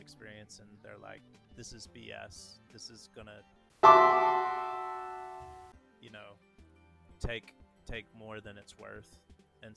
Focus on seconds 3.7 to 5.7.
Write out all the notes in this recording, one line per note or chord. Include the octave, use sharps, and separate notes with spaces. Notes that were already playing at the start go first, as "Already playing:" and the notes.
F#4 E5 A5 C6 D6